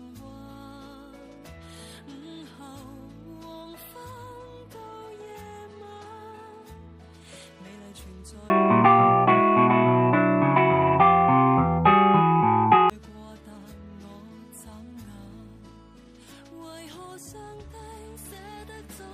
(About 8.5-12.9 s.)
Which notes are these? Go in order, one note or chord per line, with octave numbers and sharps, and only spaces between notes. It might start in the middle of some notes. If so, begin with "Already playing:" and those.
Already playing: G3 E4 F#4
A#2
F4 G4
B1
G#3 E4 F#4
B2
E4 F#4
B1
F#3 D4 E4
C#3
E4 F#4
F2
F3 F4 G4
C3
E2
G3 F#4 G#4
E3
A2
F3 F#4 G#4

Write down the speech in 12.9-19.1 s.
过，但我眨眼。为何上帝舍得阻